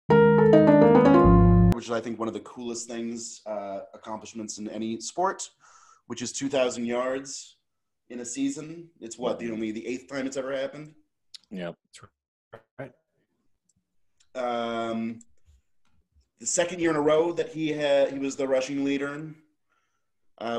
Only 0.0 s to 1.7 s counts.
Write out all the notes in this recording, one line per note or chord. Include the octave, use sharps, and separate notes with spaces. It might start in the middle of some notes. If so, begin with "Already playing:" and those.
D#3 G#3 C#4 A#4
A4
D#4
D4
A#3
B3
C#4
F4
G#1 G#2 F3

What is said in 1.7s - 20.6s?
which is I think one of the coolest things, uh, accomplishments in any sport, which is 2,000 yards in a season. It's what the only the eighth time it's ever happened. Yep. Right. Um, the second year in a row that he had, he was the rushing leader, uh,